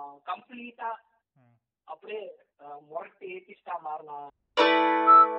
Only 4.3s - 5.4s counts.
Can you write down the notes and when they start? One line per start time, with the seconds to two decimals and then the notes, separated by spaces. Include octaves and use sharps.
4.57 A3 E4 B4 D5
5.07 E6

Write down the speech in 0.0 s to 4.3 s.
கம்ப்ளீட்டா அப்படியே முரட்டு ஏத்திஸ்டா மாறின